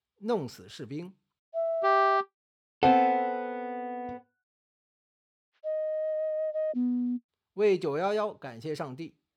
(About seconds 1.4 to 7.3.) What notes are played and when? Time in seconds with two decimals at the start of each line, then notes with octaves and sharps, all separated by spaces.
1.54 E5
1.83 G4
2.83 B3 C4 A4 F#5
5.64 D#5
6.54 D#5
6.75 B3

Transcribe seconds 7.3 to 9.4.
”，“为九幺幺感谢上帝